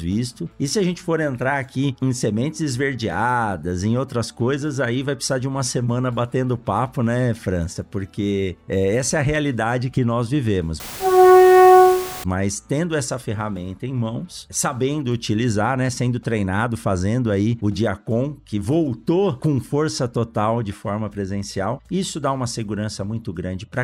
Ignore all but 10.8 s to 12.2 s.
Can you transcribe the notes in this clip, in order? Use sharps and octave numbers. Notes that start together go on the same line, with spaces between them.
F#4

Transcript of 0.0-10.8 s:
visto. E se a gente for entrar aqui em sementes esverdeadas, em outras coisas, aí vai precisar de uma semana batendo papo, né, França? Porque é, essa é a realidade que nós vivemos.